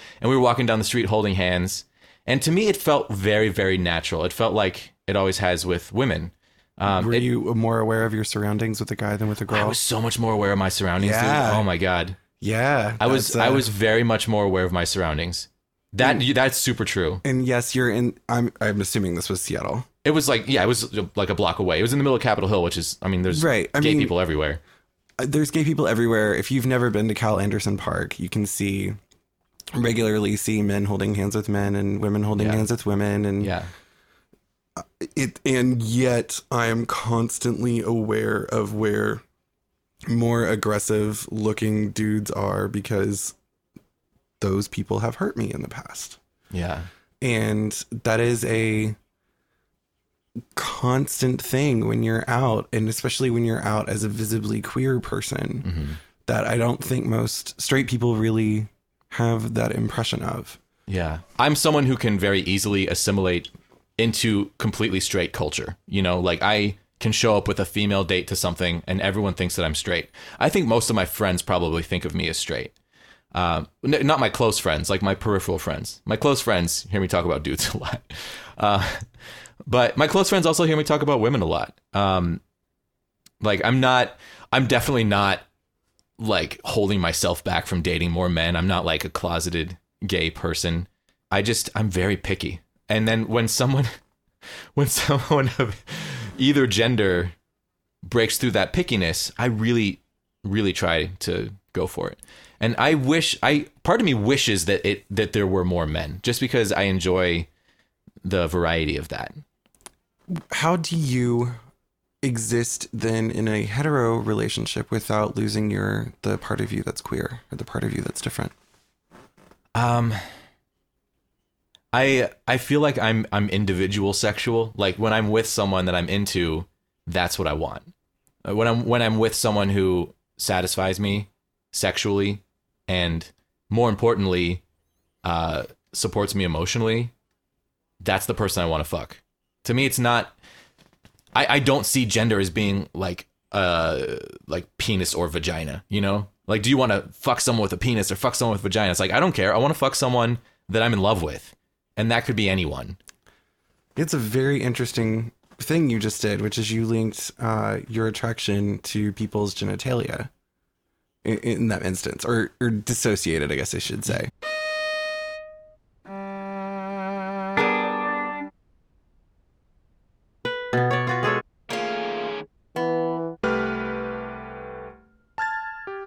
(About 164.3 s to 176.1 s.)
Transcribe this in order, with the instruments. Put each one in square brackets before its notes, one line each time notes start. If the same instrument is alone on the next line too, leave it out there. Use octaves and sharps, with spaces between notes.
[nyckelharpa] D#5
[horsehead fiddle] G3
[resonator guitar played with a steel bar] B3 G#4 A#4 [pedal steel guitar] D4
[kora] B4
B2 B3
C#5 D5
F4 F#4 B4
G#3 G#4 A4 C#5
[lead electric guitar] D#3 C#4 [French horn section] A3 G#4 [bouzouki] A#3 F4
[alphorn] E3 [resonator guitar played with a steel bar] B3
[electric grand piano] C2 A3 G4 B4 B5 F6
A5 F6 G#6 A6
G4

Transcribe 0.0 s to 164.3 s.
And we were walking down the street holding hands. And to me, it felt very, very natural. It felt like it always has with women. Um, Were it- you more aware of your surroundings with a guy than with a girl? I was so much more aware of my surroundings. dude. Yeah. Oh my God. yeah, I was that's, I uh, was very much more aware of my surroundings. That that's super true. And yes, you're in. I'm. I'm assuming this was Seattle. It was like yeah, it was like a block away. It was in the middle of Capitol Hill, which is I mean, there's Right, I gay mean- people everywhere. Uh, There's gay people everywhere. If you've never been to Cal Anderson Park, you can see regularly see men holding hands with men and women holding Yeah. hands with women, and Yeah, it. And yet, I am constantly aware of where more aggressive looking dudes are because those people have hurt me in the past. yeah, and that is a constant thing when you're out and especially when you're out as a visibly queer person Mm-hmm. that i don't think most straight people really have that impression of yeah. I'm someone who can very easily assimilate into completely straight culture. You know, like I can show up with a female date to something, and everyone thinks that I'm straight. I think most of my friends probably think of me as straight. Um, n- not my close friends, like my peripheral friends. My close friends hear me talk about dudes a lot, uh, but my close friends also hear me talk about women a lot. Um, like I'm not, I'm definitely not like holding myself back from dating more men. I'm not like a closeted gay person. I just I'm very picky. And then when someone when someone of either gender breaks through that pickiness, I really, really try to go for it. And I wish I part of me wishes that it that there were more men, just because I enjoy the variety of that. How do you exist then in a hetero relationship without losing your the part of you that's queer or the part of you that's different? Um I I feel like I'm I'm individual sexual. Like when I'm with someone that I'm into, that's what I want. Uh, When I'm when I'm with someone who satisfies me sexually and more importantly uh supports me emotionally, that's the person I want to fuck. To me it's not I I don't see gender as being like uh like penis or vagina, you know? Like do you want to fuck someone with a penis or fuck someone with vagina? It's like I don't care. I want to fuck someone that I'm in love with. And that could be anyone. It's a very interesting thing you just did, which is you linked uh, your attraction to people's genitalia in, in that instance, or, or dissociated, I guess I should say.